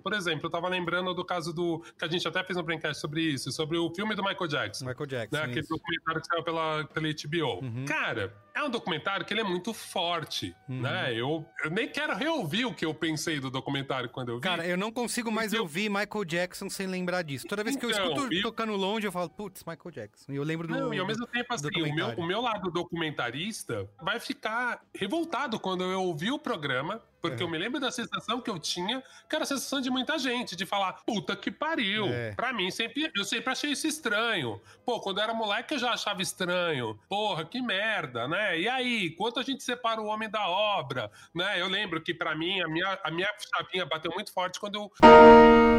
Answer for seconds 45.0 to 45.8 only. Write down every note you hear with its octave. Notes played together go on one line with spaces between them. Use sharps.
A#3 D#4 A#4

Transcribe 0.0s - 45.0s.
Por exemplo, eu tava lembrando do caso do. que a gente até fez um brinquedo sobre isso, sobre o filme do Michael Jackson. Michael Jackson. Né, aquele documentário que saiu pela, pela HBO. Uhum. Cara, é um documentário que ele é muito forte, né? Eu, eu nem quero reouvir o que eu pensei do documentário quando eu vi. Cara, eu não consigo mais Eu- ouvir Michael Jackson sem lembrar disso. Toda vez que eu Então, escuto e- tocando longe, eu falo, putz, Michael Jackson. E eu lembro do. Não, e ao mesmo tempo, assim, o meu, o meu lado documentarista vai ficar revoltado quando eu ouvir o programa, porque É. eu me lembro da sensação que eu tinha, que era a sensação de muita gente, de falar, puta que pariu. É. Pra mim, sempre, eu sempre achei isso estranho. Pô, quando eu era moleque, eu já achava estranho. Porra, que merda, né? E aí, quanto a gente separa o homem da obra, né? Eu lembro que pra mim, a minha, a minha chavinha bateu muito forte quando eu,